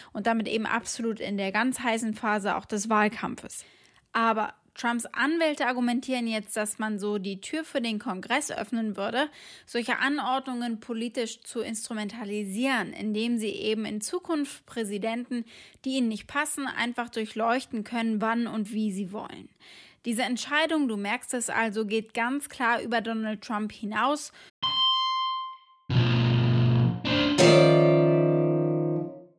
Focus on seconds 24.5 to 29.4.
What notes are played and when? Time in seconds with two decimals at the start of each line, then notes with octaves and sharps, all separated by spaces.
24.63 C6
25.90 B2 F3
27.05 D4 C5
27.38 D#3 F3 C#4 D5 E5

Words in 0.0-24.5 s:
und damit eben absolut in der ganz heißen Phase auch des Wahlkampfes. Aber Trumps Anwälte argumentieren jetzt, dass man so die Tür für den Kongress öffnen würde, solche Anordnungen politisch zu instrumentalisieren, indem sie eben in Zukunft Präsidenten, die ihnen nicht passen, einfach durchleuchten können, wann und wie sie wollen. Diese Entscheidung, du merkst es also, geht ganz klar über Donald Trump hinaus